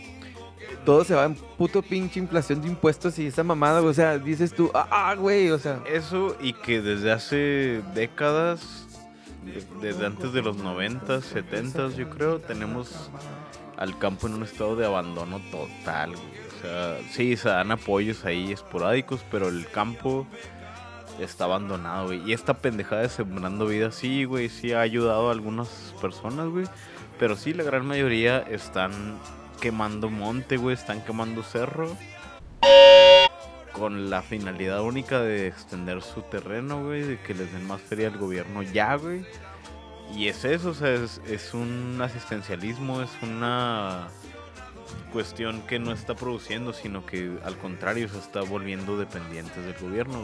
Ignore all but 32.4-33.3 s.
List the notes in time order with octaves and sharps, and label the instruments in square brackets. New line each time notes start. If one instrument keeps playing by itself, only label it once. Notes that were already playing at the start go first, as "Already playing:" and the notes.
[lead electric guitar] G4 A#5 [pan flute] C#5